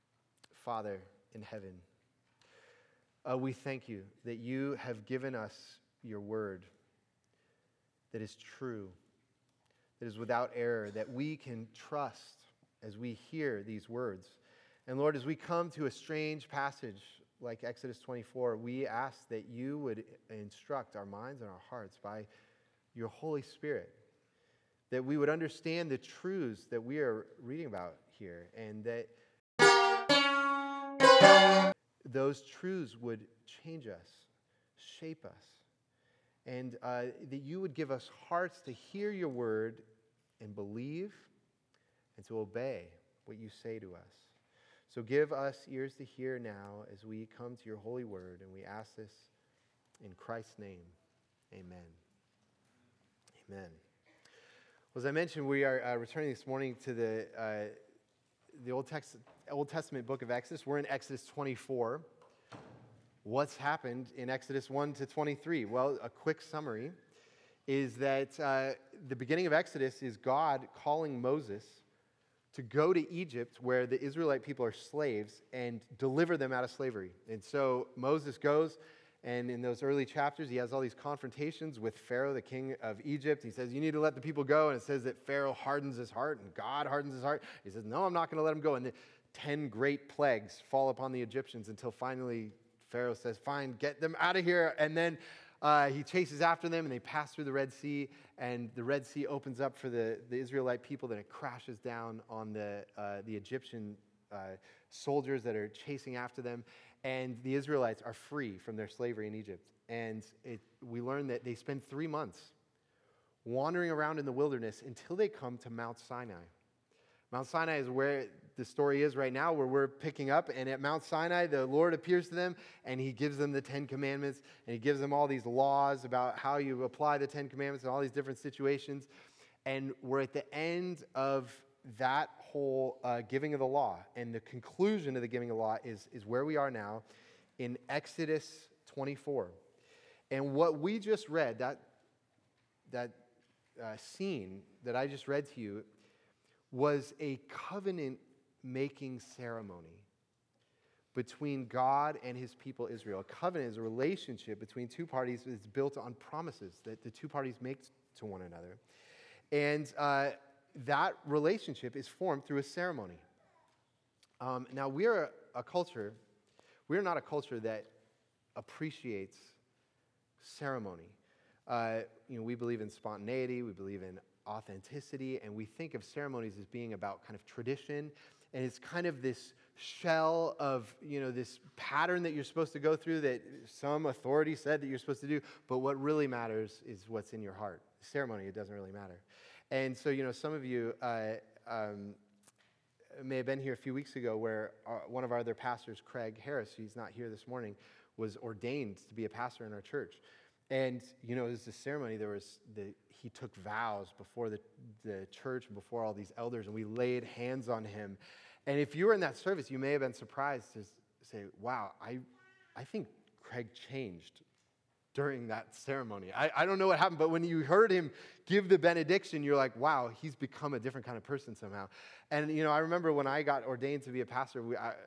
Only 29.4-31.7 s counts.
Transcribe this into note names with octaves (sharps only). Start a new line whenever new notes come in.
A#3 G4
C#4
C4 B4
F#3 C#4 D5